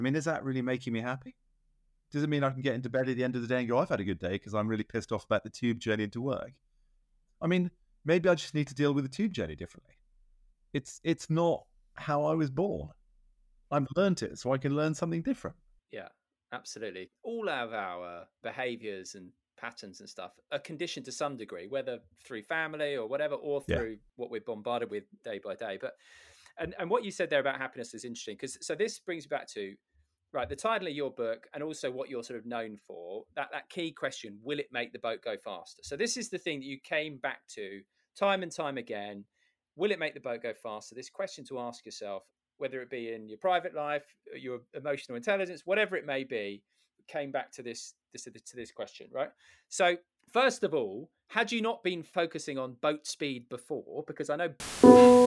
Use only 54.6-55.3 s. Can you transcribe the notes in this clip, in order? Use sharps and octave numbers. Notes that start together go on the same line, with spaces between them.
B3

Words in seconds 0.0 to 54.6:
mean, is that really making me happy? Does it mean I can get into bed at the end of the day and go, I've had a good day because I'm really pissed off about the tube journey into work? I mean, maybe I just need to deal with the tube journey differently. It's it's not how I was born. I've learned it, so I can learn something different. Yeah, absolutely. All of our behaviors and patterns and stuff are conditioned to some degree, whether through family or whatever, or through yeah. what we're bombarded with day by day. But and and what you said there about happiness is interesting because so this brings me back to right the title of your book and also what you're sort of known for that that key question will it make the boat go faster so this is the thing that you came back to time and time again will it make the boat go faster this question to ask yourself whether it be in your private life your emotional intelligence whatever it may be came back to this, this to this question, right? So first of all, had you not been focusing on boat speed before, because I know